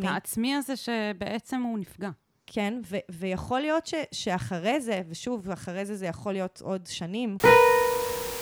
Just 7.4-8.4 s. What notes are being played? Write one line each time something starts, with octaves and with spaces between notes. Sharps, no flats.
A#4 B4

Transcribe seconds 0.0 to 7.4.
את העצמי הזה שבעצם הוא נפגע. כן, ו- ויכול להיות ש- שאחרי זה, ושוב, אחרי זה זה יכול להיות עוד שנים,